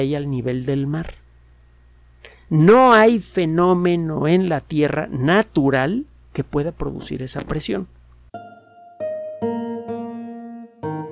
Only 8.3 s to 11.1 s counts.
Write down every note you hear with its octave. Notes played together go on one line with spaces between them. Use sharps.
F5
D#5
A#3
A#3
D#3